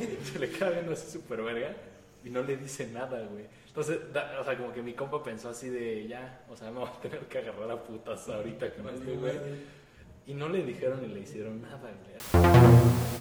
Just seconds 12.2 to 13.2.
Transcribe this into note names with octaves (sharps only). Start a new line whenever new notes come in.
F2
F3
B2
A#2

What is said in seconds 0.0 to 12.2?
se le queda viendo así súper verga y no le dice nada, güey. Entonces, da- o sea, como que mi compa pensó así de, ya, o sea, me voy a tener que agarrar a putas ahorita con este güey. Y no le dijeron ni le hicieron nada, güey.